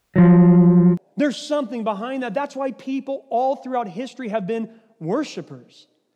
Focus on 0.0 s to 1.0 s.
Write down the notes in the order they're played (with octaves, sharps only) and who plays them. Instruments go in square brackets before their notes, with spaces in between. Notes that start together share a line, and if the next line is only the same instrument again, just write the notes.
[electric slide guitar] F3 F#3